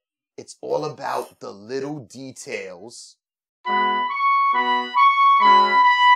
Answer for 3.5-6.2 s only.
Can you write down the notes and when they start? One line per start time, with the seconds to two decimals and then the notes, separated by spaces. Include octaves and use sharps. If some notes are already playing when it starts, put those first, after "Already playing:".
3.67 G#3 B3 F#4 B5
4.10 C#6
4.53 B3 F#4 B5
4.97 C#6
5.40 G#3 C#4 F#4 B5
5.84 B5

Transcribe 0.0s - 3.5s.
it's all about the little details